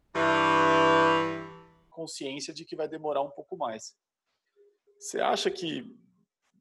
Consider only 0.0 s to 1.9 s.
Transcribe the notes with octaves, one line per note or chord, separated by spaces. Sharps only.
G2 E3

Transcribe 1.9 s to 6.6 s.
consciência de que vai demorar um pouco mais. Você acha que